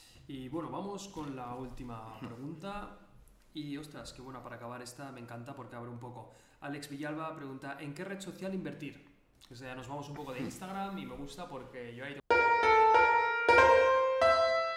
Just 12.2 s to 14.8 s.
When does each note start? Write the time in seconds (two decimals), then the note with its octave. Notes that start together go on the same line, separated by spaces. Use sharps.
12.30 A#4
12.63 A4
12.94 A#4
13.49 A#4
13.58 C5
14.21 E5